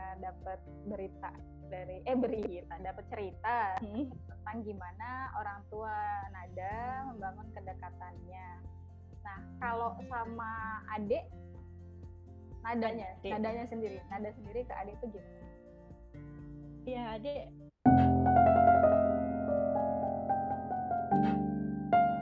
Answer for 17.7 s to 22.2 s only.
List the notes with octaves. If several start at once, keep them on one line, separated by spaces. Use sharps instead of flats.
F1 F2 C3 F#5
F#5
F5
E5
F5
F5
E5
D#5
E5
D5
G#5
G5
G5
G5
F#5
F5
D2 D3 G3 G5
F5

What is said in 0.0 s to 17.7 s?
dapat berita dari eh berita dapat cerita hmm. tentang gimana orang tua Nada membangun kedekatannya. Nah kalau sama adik nadanya, nadanya sendiri, nada sendiri ke adik itu gimana? Iya adik